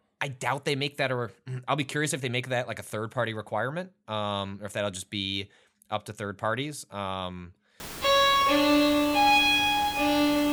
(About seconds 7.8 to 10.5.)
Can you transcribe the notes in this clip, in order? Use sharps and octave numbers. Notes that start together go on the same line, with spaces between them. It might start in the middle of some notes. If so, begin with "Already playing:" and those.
C#5
D4
G#5
D4